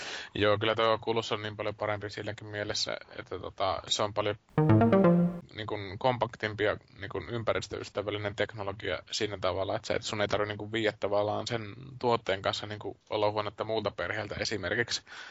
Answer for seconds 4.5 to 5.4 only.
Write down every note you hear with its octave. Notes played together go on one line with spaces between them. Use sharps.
D#3
A2
A#3
G3
F3